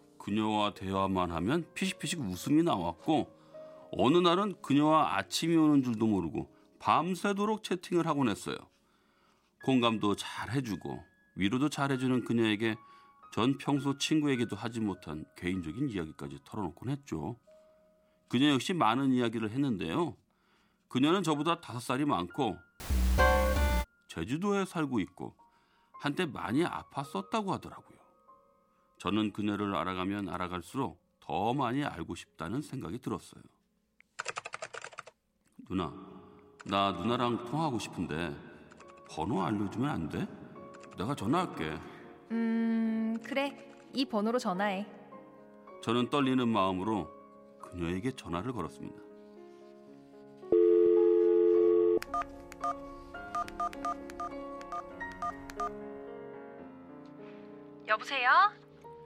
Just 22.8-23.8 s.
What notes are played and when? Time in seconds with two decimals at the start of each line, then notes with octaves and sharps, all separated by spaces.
22.90 B1
23.18 C2 D4 F#4 C5
23.56 C#2 D4
23.70 A#1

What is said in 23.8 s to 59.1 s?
제주도에 살고 있고 한때 많이 아팠었다고 하더라고요. 저는 그녀를 알아가면 알아갈수록 더 많이 알고 싶다는 생각이 들었어요. 누나, 나 누나랑 통화하고 싶은데 번호 알려주면 안 돼? 내가 전화할게. 음, 그래. 이 번호로 전화해. 저는 떨리는 마음으로 그녀에게 전화를 걸었습니다. 여보세요?